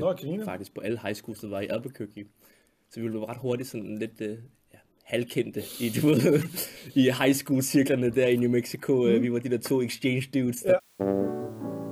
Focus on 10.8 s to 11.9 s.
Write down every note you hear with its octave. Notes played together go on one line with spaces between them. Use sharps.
G2 B2
A3 D4 F#4
A2
E3 G3 C#4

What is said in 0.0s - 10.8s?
Nå, faktisk på alle high schools, der var i Albuquerque. Så vi blev ret hurtigt sådan lidt uh, ja, halvkendte i, du ved, i high school cirklerne der i New Mexico. Mm. Vi var de der to exchange dudes, der, Ja.